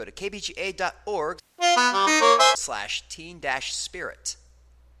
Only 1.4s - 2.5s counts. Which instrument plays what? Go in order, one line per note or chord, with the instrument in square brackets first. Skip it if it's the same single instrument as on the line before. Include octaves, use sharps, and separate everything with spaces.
[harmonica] F4
B3
G3
D#4
A#3 C#5
C5 E5 G#5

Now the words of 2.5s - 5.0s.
slash teen-spirit.